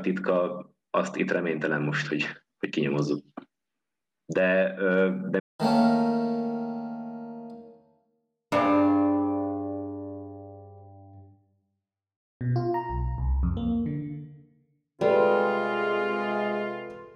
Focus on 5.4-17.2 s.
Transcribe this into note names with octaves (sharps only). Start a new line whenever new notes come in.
D#3 A3 A#3 C#4
G2 D4 G#4 C5
B2
F4
A#5
B1
C2
F2
A#3
D3
C3 G3 G#3 F4 A4 B4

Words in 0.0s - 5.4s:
titka, azt itt reménytelen most, hogy, hogy kinyomozzuk. De, de